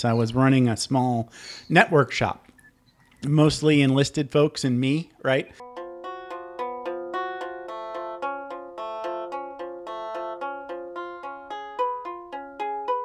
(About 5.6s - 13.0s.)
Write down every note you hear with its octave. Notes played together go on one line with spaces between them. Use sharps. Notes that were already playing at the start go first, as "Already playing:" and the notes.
Already playing: B3
F3
F#4
F3
B3
F3
F#4
F3
A3
F3
C#4
F3
A3
F3
C#4
F3
A3
F3
C#4
F3
F4
C#4
G#4
B4
F4
C#4
G#4
B4